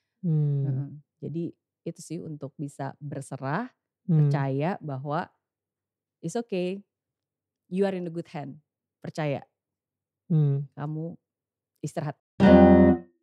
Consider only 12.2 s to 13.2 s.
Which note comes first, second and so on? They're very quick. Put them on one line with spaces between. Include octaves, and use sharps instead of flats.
G3 F#3 F2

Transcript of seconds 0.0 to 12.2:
Hmm. Heeh. Jadi itu sih untuk bisa berserah, Hmm. percaya bahwa it's okay, you are in a good hand. Percaya, Hmm. kamu istirahat